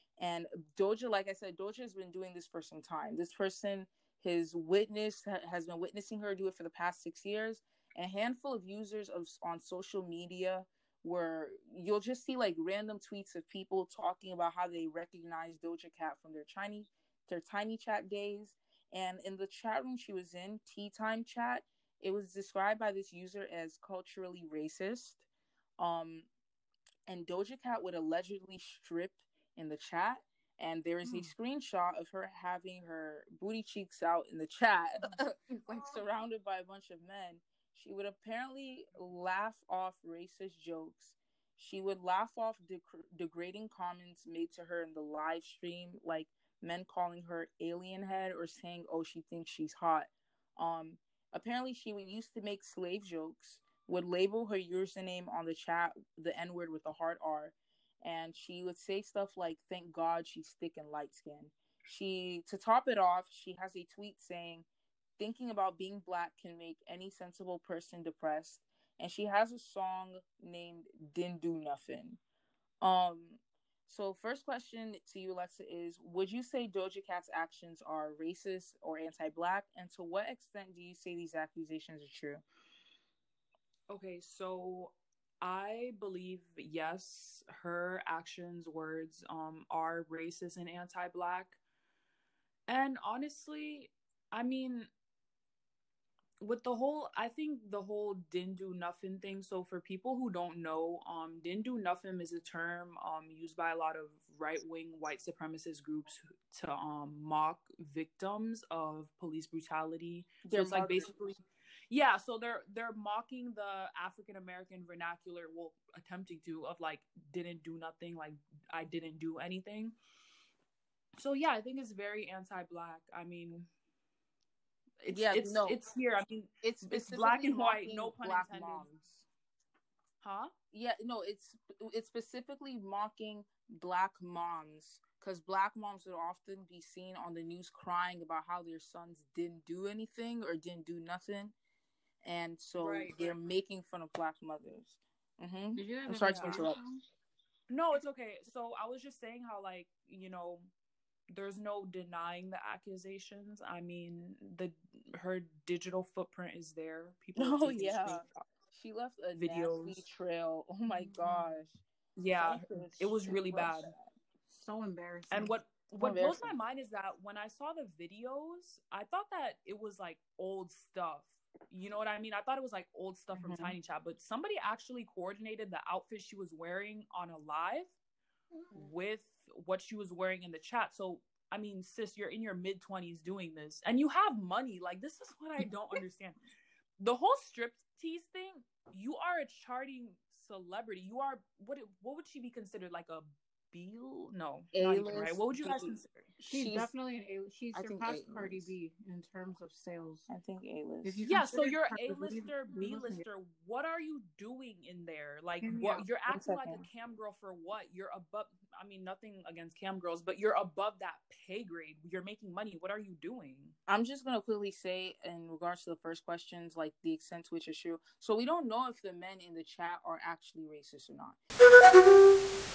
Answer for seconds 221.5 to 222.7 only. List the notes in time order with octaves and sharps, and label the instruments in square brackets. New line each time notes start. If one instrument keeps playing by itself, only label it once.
[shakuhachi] B4
B4
F#5
F#4
G4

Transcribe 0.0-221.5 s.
And Doja, like I said, Doja has been doing this for some time. This person his witness ha- has been witnessing her do it for the past six years. A handful of users of on social media where you'll just see like random tweets of people talking about how they recognize Doja Cat from their tiny their tiny chat days. And in the chat room she was in, tea time chat, it was described by this user as culturally racist. Um, and Doja Cat would allegedly strip in the chat. And there is a Hmm. screenshot of her having her booty cheeks out in the chat, like surrounded by a bunch of men. She would apparently laugh off racist jokes. She would laugh off dec- degrading comments made to her in the live stream, like men calling her alien head or saying, "Oh, she thinks she's hot." Um, apparently, she used to make slave jokes. Would label her username on the chat the N word with a hard R, and she would say stuff like, "Thank God she's thick and light skinned." She, to top it off, she has a tweet saying, "Thinking about being black can make any sensible person depressed." And she has a song named "Didn't Do Nothing." Um, so first question to you, Alexa, is: Would you say Doja Cat's actions are racist or anti-black, and to what extent do you say these accusations are true? Okay, so I believe yes, her actions, words um are racist and anti-black. And honestly, I mean with the whole I think the whole didn't do nothing thing. So for people who don't know, um didn't do nothing is a term um used by a lot of right-wing white supremacist groups to um mock victims of police brutality. So Their it's like basically yeah, so they're they're mocking the African American vernacular, well, attempting to of like didn't do nothing, like I didn't do anything. So yeah, I think it's very anti-black. I mean, it's Yeah, it's no. it's here. I mean, It's It's black and white, no pun black intended. moms. huh? Yeah, no, it's it's specifically mocking black moms because black moms would often be seen on the news crying about how their sons didn't do anything or didn't do nothing, and so Right, they're right. making fun of black mothers. hmm Did you I'm sorry to interrupt. No, it's okay. So I was just saying how like, you know, there's no denying the accusations. I mean, the her digital footprint is there. People Oh, yeah. She left a Videos. nasty trail. Oh my Mhm. gosh. Yeah, it was really bad. So embarrassing. And what what blows my mind is that when I saw the videos, I thought that it was like old stuff. You know what I mean? I thought it was like old stuff from Mhm. Tiny Chat, but somebody actually coordinated the outfit she was wearing on a live with what she was wearing in the chat. So, I mean, sis, you're in your mid 20s doing this and you have money. Like, this is what I don't understand. The whole strip tease thing, you are a charting celebrity. You are what what would she be considered like a B? No, not even right. What would you guys consider? She's, She's- definitely an A. She I surpassed A-list. Cardi B in terms of sales. I think A list. If you Yeah, so you're Cardi A lister, B, B lister. What are you doing in there? Like, Hear me what you're One acting like a cam girl for what? You're above. I mean, nothing against cam girls, but you're above that pay grade. You're making money. What are you doing? I'm just gonna quickly say in regards to the first questions, like the extent to which it's true. So we don't know if the men in the chat are actually racist or not,